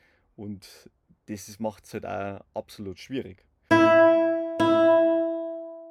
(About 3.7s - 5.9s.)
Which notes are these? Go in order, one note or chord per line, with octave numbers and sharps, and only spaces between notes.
E4
E4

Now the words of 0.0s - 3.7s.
Und das macht es halt auch absolut schwierig.